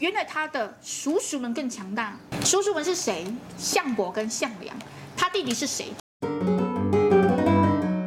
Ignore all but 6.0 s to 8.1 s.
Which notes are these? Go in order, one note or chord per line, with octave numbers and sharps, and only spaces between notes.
D3 A#4
F#3
G#4
B3 A4
G2
D3 G#4
F#3 G4
G4
B3 F#4
D#4
G2 E4
D3 D#4
F#3